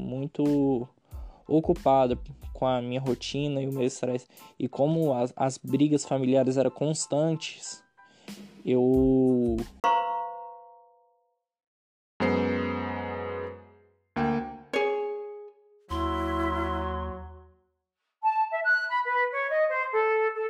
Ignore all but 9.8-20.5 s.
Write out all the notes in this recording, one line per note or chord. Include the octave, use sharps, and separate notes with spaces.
B4 C5 F5 A#5 C6 C#6
F#2 G#3 B3 C5 C7
D2 A#3 G5
G#4 C#5
D#2 F#3 E4 C6
A5
E5
F#6
B5
B4
C#5
D#5
C5
A4
A4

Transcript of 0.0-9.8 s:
muito ocupada com a minha rotina e o meu estresse. E como as, as brigas familiares eram constantes, eu